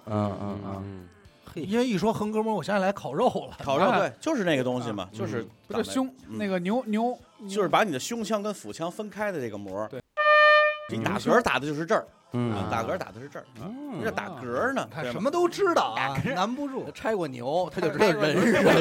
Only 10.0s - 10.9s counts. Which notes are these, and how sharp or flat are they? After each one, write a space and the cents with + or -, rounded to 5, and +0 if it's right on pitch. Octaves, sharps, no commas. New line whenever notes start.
D5 +45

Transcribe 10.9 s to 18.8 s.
你打嗝打的就是这儿，嗯。啊打嗝打的是这儿，嗯。这打嗝呢，他什么都知道啊，难不住。拆过牛，他就知道人是什